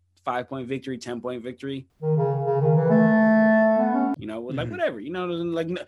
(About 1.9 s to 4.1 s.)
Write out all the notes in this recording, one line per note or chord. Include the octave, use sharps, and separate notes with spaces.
D#3
C#3
C#3
D#3
E3
A3
B3
C#4